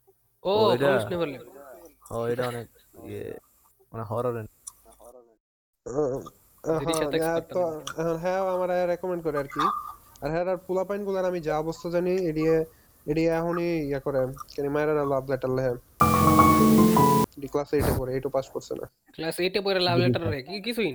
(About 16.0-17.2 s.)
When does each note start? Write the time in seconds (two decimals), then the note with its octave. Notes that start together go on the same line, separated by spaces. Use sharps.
16.01 F1 D6
16.14 C#6
16.21 D#3
16.27 C#6
16.39 D2 C#6
16.59 A3
16.78 F3 C6
16.96 C#3 B5